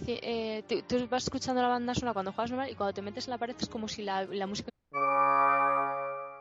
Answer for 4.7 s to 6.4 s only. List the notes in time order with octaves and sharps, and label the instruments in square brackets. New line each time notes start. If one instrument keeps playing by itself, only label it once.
[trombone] C#3 [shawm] D6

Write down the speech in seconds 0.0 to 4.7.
eh, tú, tú vas escuchando la banda sonora cuando juegas normal y cuando te metes en la pared es como si la, la música